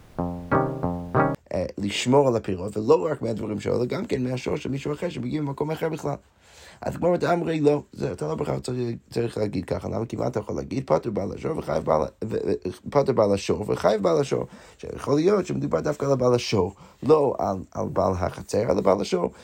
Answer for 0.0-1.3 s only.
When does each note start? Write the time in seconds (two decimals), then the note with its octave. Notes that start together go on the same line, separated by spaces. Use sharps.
0.19 F2
0.52 C3 D#3 G3 C#4
0.83 F2
1.15 C3 D#3 G3 C#4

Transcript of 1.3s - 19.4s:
אה, לשמור על הפירות, ולא רק מהדברים שלו, אלא גם כן מהשור של מישהו אחר שמגיע ממקום אחר בכלל. אז כמו אומרת, אמרי לא, זה, אתה לא בכלל צריך, צריך להגיד ככה, למה? כמעט אתה יכול להגיד? פטר בעל השור וחייב בעל, פטר בעל השור וחייב בעל השור, שיכול להיות שמדובר דווקא על בעל השור, לא על, על בעל החצר, אלא בעל השור,